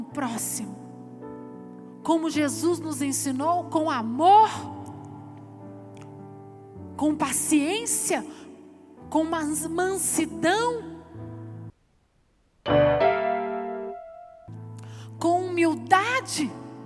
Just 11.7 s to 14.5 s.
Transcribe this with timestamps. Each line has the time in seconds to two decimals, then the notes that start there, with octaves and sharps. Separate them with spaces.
12.66 D2 B2 D5 F#7
13.01 G3 A#3 A4 E5 F5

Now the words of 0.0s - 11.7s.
próximo. Como Jesus nos ensinou, com amor, com paciência, com mansidão,